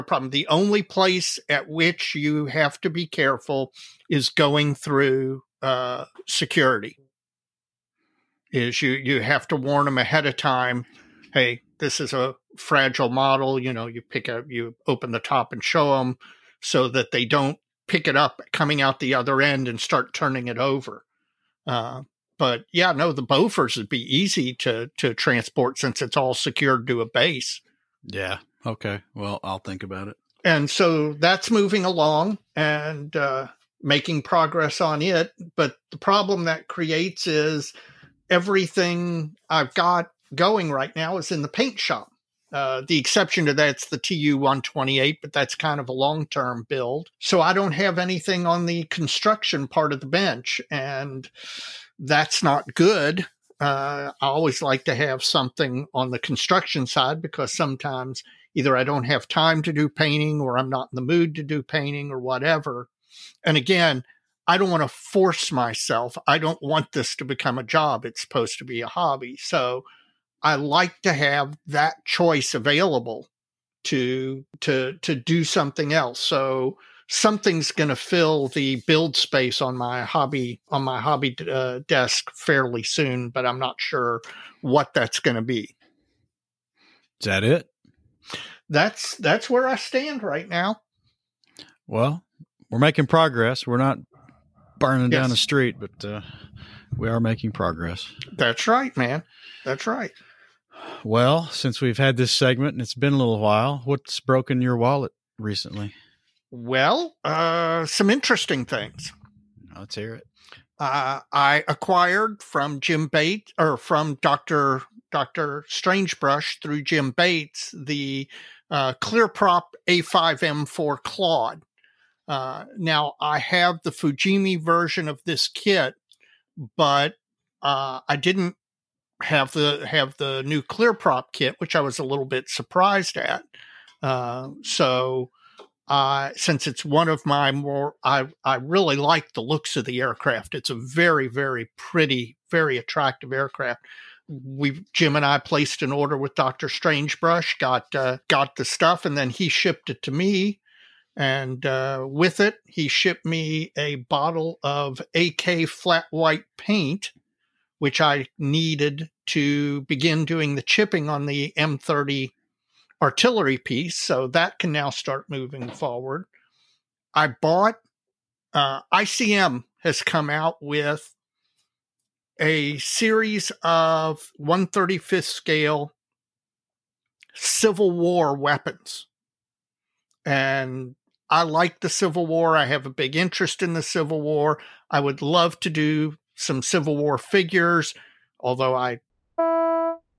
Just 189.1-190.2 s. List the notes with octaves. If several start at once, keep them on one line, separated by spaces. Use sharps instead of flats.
E4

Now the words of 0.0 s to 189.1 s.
problem. The only place at which you have to be careful is going through uh, security. Is you you have to warn them ahead of time. Hey, this is a fragile model. You know, you pick up, you open the top and show them so that they don't pick it up coming out the other end and start turning it over. Uh, but yeah, no, the Bofors would be easy to to transport since it's all secured to a base. Yeah. Okay. Well, I'll think about it. And so that's moving along and uh, making progress on it. But the problem that creates is everything I've got going right now is in the paint shop. Uh, the exception to that's the TU 128, but that's kind of a long term build. So I don't have anything on the construction part of the bench, and that's not good. Uh, I always like to have something on the construction side because sometimes either I don't have time to do painting or I'm not in the mood to do painting or whatever. And again, I don't want to force myself. I don't want this to become a job. It's supposed to be a hobby. So I like to have that choice available to to to do something else. So something's going to fill the build space on my hobby on my hobby uh, desk fairly soon, but I'm not sure what that's going to be. Is that it? That's that's where I stand right now. Well, we're making progress. We're not burning yes. down the street, but uh, we are making progress. That's right, man. That's right. Well, since we've had this segment and it's been a little while, what's broken your wallet recently? Well, uh, some interesting things. Let's hear it. Uh, I acquired from Jim Bates or from Doctor Doctor Strangebrush through Jim Bates the uh, ClearProp A5M4 Claude. Uh, now I have the Fujimi version of this kit, but uh, I didn't have the have the new ClearProp kit, which I was a little bit surprised at. Uh, so, uh, since it's one of my more, I I really like the looks of the aircraft. It's a very very pretty, very attractive aircraft. We Jim and I placed an order with Doctor Strangebrush, got uh, got the stuff, and then he shipped it to me. And uh, with it, he shipped me a bottle of AK flat white paint which I needed to begin doing the chipping on the M30 artillery piece. So that can now start moving forward. I bought, uh, ICM has come out with a series of 135th scale Civil War weapons. And I like the Civil War. I have a big interest in the Civil War. I would love to do some Civil War figures, although I